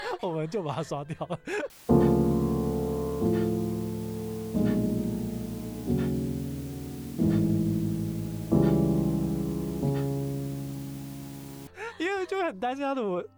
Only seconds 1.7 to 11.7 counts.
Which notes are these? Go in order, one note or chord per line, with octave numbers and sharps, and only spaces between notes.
D2 C#3 F3 A#3
A2 F3 A3
B1 A#2 F3 G#3
D#2 C#3 F#3
A1 G#2 E3
C#2 C#3 E3 G3
C#3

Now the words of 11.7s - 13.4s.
因为就很担心他的我